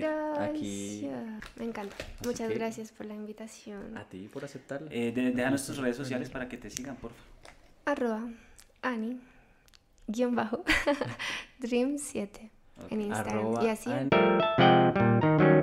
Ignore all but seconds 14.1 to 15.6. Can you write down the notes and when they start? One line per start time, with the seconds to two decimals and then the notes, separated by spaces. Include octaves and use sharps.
14.12 F3 G3 A3 A#4 E5
14.40 E5 A5
14.58 C3 F3 G#3 F#5 G5
14.96 A#2 G3
15.21 D#3 A#5
15.39 D#3 F#3 G3 C#4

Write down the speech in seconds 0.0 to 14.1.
gracias. Aquí. Me encanta. Así Muchas que- gracias por la invitación. A ti por aceptarlo. Eh, de- déjanos tus redes sociales para que te sigan, por favor. Arroba Ani guion bajo Dream 7 en Instagram Arroba y así en Ani.